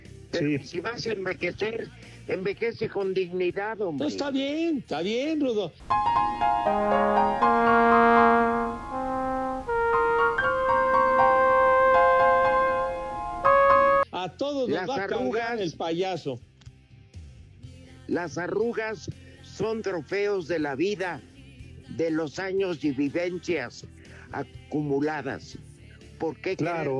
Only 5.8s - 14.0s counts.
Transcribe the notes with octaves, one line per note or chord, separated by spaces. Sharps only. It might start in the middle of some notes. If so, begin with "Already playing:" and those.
G#5 C6
A#5
G#5 C6
F5 G#5
G#3 D#5 G5
C#5 F5
G5 A#5
A#3 G#5 C6
C#6 F6
C6 D#6
G#5 C6
C4
A#4
C6 D#6
C#6 F6
G6
C5 C#6 F6
A#5 C#6
A#5 C#6
G5 A#5
F5 G#5
F5 G#5
G#5 C6
C#5 C6 D#6
C6 D#6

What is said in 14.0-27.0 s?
A todos nos Las va a cargar arrugas. el payaso. Las arrugas son trofeos de la vida, de los años y vivencias acumuladas. ¿Por qué Claro.